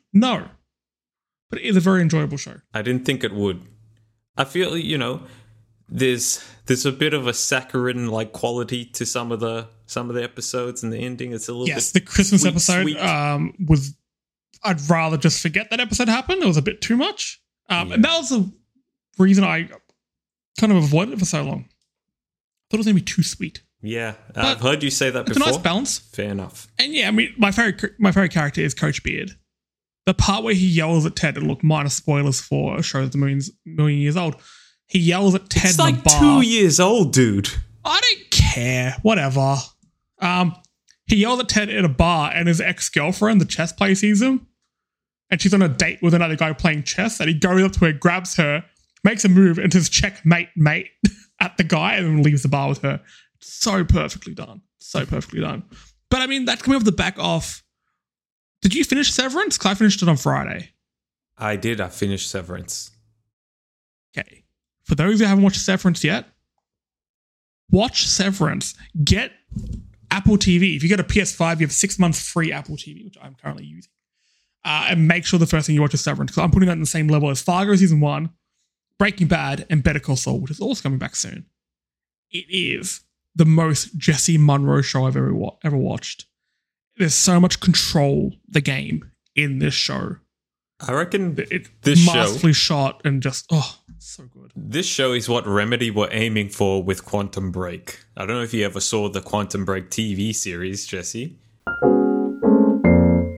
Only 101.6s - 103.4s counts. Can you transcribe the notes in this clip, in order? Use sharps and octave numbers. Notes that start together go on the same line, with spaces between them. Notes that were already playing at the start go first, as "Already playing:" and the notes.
F6
G#3 B3 C#4 F#4 G#4 B4
G#3 A3 C4 C#4 A4 A#4
F2 A#3 D5 C7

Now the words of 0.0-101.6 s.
No, but it is a very enjoyable show. I didn't think it would. I feel you know, there's there's a bit of a saccharine like quality to some of the some of the episodes and the ending. It's a little Yes, the Christmas sweet, episode sweet. um was. I'd rather just forget that episode happened. It was a bit too much, um, and that was the reason I kind of avoided it for so long. Thought it was gonna be too sweet. Yeah. I've heard you say that It's a before. nice balance. Fair enough. And yeah, I mean, my favorite my favorite character is Coach Beard. The part where he yells at Ted, and look, minor spoilers for a show that's a million, million years old. He yells at Ted It's in like the bar. two years old, dude. I don't care. Whatever. Um, he yelled at Ted at a bar, and his ex girlfriend, the chess player, sees him, and she's on a date with another guy playing chess. And he goes up to her, grabs her, makes a move, and says checkmate, mate, at the guy, and then leaves the bar with her. So perfectly done. So perfectly done. But I mean, that's coming off the back of. Did you finish Severance? Because I finished it on Friday. I did. I finished Severance. Okay. For those who haven't watched Severance yet, watch Severance. Get Apple TV. If you get a PS5, you have six months free Apple TV, which I'm currently using. Uh, and make sure the first thing you watch is Severance, because I'm putting that in the same level as Fargo Season 1, Breaking Bad, and Better Call Saul, which is also coming back soon. It is the most Jesse Monroe show I've ever, wa- ever watched. There's so much control the game in this show. I reckon It, This show- masterfully shot and just, oh, so good. This show is what Remedy were aiming for with Quantum Break. I don't know if you ever saw the Quantum Break TV series, Jesse,